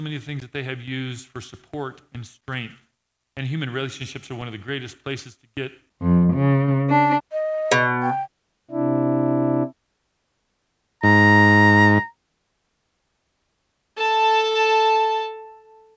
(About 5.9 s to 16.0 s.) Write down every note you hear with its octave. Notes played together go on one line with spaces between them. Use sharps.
F2
C#3
D4
D#5
B2
G5
C3 D4 E4
G#2 A#5
A4 A5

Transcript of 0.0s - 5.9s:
many of the things that they have used for support and strength, and human relationships are one of the greatest places to get